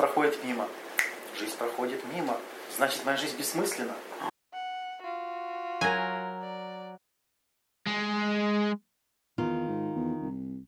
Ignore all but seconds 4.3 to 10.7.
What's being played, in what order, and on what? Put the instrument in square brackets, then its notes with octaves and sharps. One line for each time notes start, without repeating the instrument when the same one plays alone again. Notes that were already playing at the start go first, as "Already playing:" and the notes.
[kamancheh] F#5
F4 F#4
[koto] F#3 A#4 [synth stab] G#5
[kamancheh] D5
[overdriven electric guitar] G#3
[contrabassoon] E2 [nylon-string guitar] D#3 D#4 F4
[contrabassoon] G#2
E2
C2